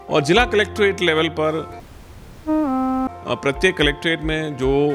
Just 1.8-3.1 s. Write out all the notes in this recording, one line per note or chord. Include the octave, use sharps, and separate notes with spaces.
D#4
C4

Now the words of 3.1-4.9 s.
प्रत्येक कलेक्ट्रेट में जो